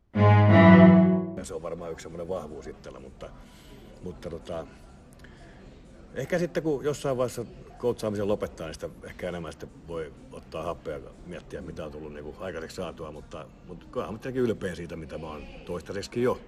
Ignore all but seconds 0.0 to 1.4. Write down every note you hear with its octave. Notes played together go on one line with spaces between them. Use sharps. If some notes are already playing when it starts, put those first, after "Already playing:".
G#2 G#3
F#2 E3 F#3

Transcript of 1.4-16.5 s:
ja se on varmaan yksi semmoinen vahvuus itsellä, mutta, mutta tota, ehkä sitten kun jossain vaiheessa koutsaamisen lopettaa, niin sitä ehkä enemmän sitten voi ottaa happea ja miettiä, mitä on tullut niin kuin aikaiseksi saatua, mutta, mutta kyllä olen ylpeä siitä, mitä mä oon toistaiseksi jo